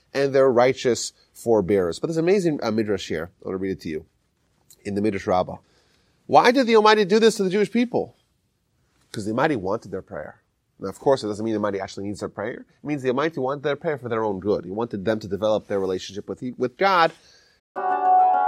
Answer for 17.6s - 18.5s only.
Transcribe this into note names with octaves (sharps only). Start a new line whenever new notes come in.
G3 C#4 F#4
D4 F#5 A5
C#5
A4 E5 G#5 B5
C#4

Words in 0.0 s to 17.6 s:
and their righteous forebearers. But there's an amazing uh, midrash here. I want to read it to you. In the Midrash Rabbah. Why did the Almighty do this to the Jewish people? Because the Almighty wanted their prayer. Now, of course, it doesn't mean the Almighty actually needs their prayer. It means the Almighty wanted their prayer for their own good. He wanted them to develop their relationship with, with God